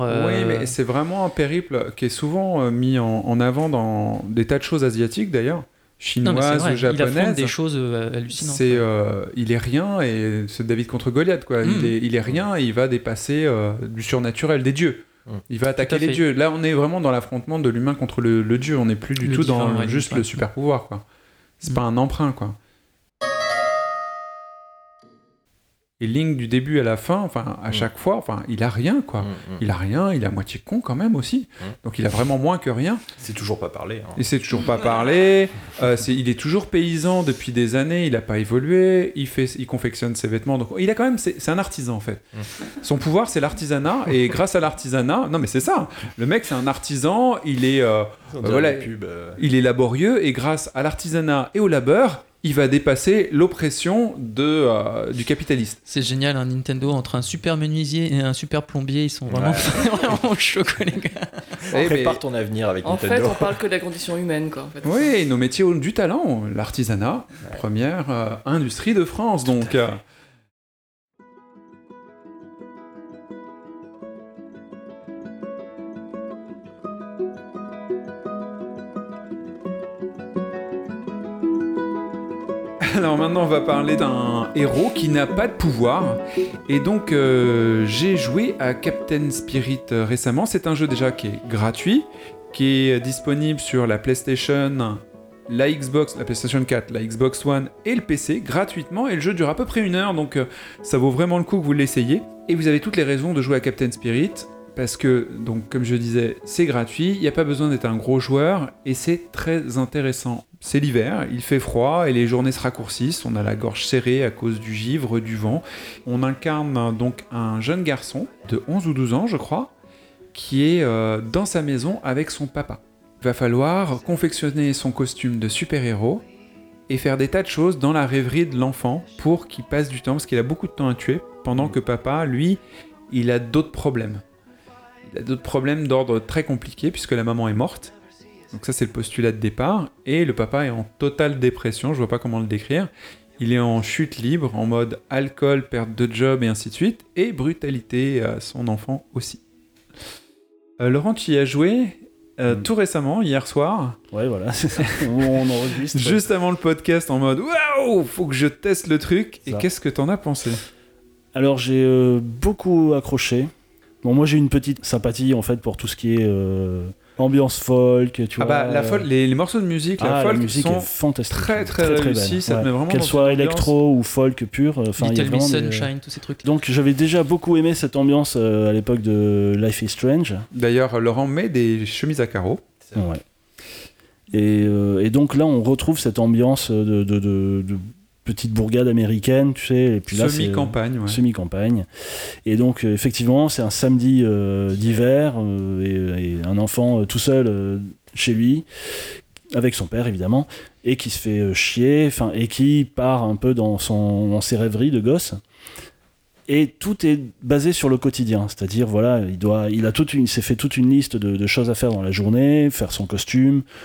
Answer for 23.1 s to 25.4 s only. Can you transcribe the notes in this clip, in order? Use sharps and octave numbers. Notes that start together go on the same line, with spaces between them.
C#5 D#5
E5
D#5 F5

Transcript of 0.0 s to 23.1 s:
euh, Oui, mais c'est vraiment un périple qui est souvent mis en, en avant dans des tas de choses asiatiques d'ailleurs, non, chinoises vrai, ou il japonaises. des choses hallucinantes. C'est, il est rien et c'est David contre Goliath quoi. Mm. Il, est, il est rien et il va dépasser du surnaturel, des dieux. Mm. Il va attaquer les dieux. Là, on est vraiment dans l'affrontement de l'humain contre le, le dieu. On n'est plus du Le tout dans ouais, juste ouais. le super pouvoir quoi. C'est pas un emprunt quoi.